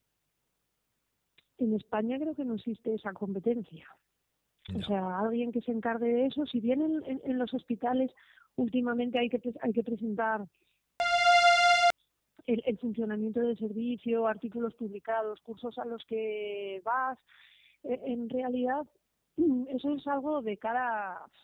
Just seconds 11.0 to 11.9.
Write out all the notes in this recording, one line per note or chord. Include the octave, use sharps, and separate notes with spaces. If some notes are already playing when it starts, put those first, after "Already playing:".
Already playing: F5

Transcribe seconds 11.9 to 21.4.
el, funcionamiento del servicio, artículos publicados, cursos a los que vas, e, en realidad eso es algo de cara